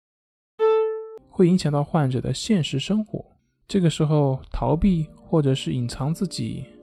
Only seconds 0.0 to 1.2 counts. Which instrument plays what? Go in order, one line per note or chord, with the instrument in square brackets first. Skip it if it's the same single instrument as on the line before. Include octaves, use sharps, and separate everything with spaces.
[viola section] A4